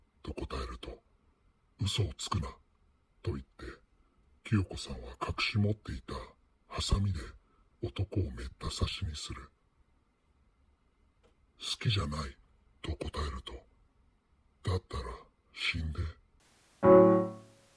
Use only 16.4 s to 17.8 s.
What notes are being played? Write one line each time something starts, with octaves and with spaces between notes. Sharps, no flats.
A2 F#3 C#4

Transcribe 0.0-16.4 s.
と答えると、嘘をつくなと言って、清子さんは隠し持っていたハサミで男をめった刺しにする。好きじゃない。と答えると、だったら死んで。